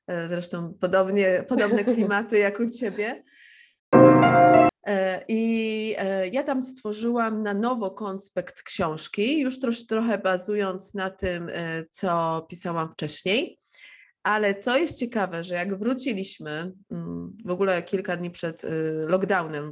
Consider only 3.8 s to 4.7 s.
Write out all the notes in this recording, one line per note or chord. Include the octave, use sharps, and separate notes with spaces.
C3 D#3 F#3 A#3 C5
F5
E5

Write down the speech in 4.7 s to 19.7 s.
I ja tam stworzyłam na nowo konspekt książki, już trosz, trochę bazując na tym, co pisałam wcześniej. Ale co jest ciekawe, że jak wróciliśmy, mm, w ogóle kilka dni przed y, lockdownem